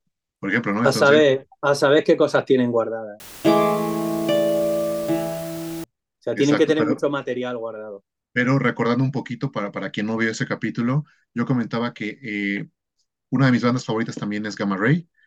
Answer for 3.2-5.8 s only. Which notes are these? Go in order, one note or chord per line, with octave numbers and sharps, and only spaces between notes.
E3 G#3 A3 D6
D5
E3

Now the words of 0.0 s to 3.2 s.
por ejemplo, ¿no? A Entonces, saber, a saber qué cosas tienen guardadas.